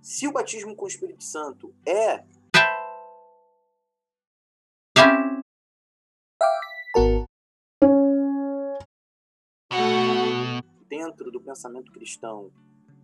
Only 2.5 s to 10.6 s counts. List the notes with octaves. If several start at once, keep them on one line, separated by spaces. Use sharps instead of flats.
B4 C5 E5 G5 A5
C4 C#4 E4 G4 E5 F5
E5 F5 G5 D6
B6
G#1 B3 F#4 A#4 A5
C#4
B2 A3 F#4 F#5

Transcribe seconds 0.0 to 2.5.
se o batismo com o Espírito Santo é